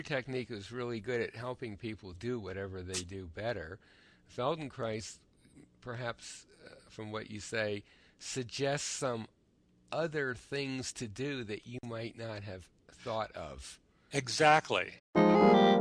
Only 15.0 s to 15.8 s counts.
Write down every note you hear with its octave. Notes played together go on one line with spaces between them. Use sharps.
F3 G#3 D#4
G#4
G3 A#3
G4